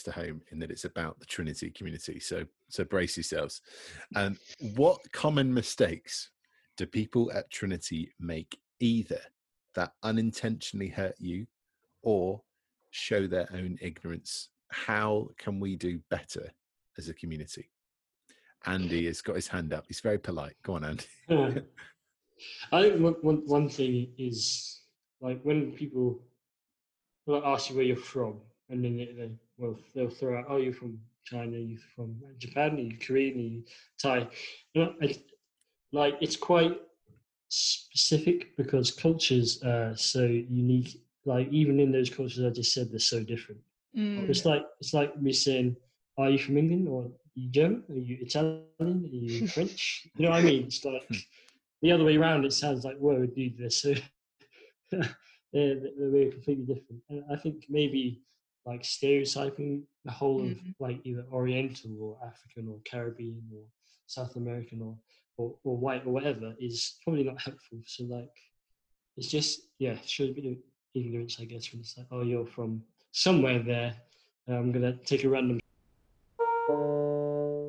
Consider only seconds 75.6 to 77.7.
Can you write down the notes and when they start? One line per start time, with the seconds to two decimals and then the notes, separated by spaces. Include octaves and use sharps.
76.40 A#4
76.69 D3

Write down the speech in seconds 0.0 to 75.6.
to home in that it's about the Trinity community. So, so brace yourselves. Um, what common mistakes do people at Trinity make either that unintentionally hurt you or show their own ignorance? How can we do better as a community? Andy has got his hand up. He's very polite. Go on, Andy. Yeah. I think one, one, one thing is like when people will ask you where you're from, and then they, they well they'll throw out, "Oh, you're from China, you're from Japan, you're Korean, you Thai." You know, I, like it's quite specific because cultures are so unique. Like even in those cultures I just said, they're so different. Mm. It's like it's like me saying, "Are you from England or are you German? Are you Italian? Are you French?" You know what I mean? It's like the other way around. It sounds like, "Whoa, dude, they're so they're, they're completely different." And I think maybe like stereotyping the whole of Mhm. like either Oriental or African or Caribbean or South American or, or or white or whatever is probably not helpful. So like, it's just yeah, it shows a bit of ignorance, I guess, when it's like, oh, you're from somewhere there. I'm gonna take a random